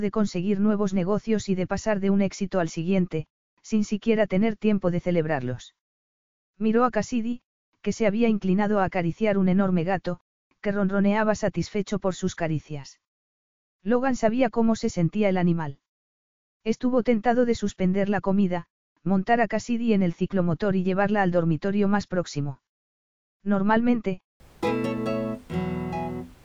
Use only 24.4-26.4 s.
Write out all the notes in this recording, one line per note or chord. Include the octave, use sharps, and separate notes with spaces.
B2 A3 E4 G#4 B4
A4 C#5
C#5 E5
E2 B2 F#3
E5 G#5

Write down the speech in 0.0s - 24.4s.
de conseguir nuevos negocios y de pasar de un éxito al siguiente, sin siquiera tener tiempo de celebrarlos. Miró a Cassidy, que se había inclinado a acariciar un enorme gato, que ronroneaba satisfecho por sus caricias. Logan sabía cómo se sentía el animal. Estuvo tentado de suspender la comida, montar a Cassidy en el ciclomotor y llevarla al dormitorio más próximo. Normalmente,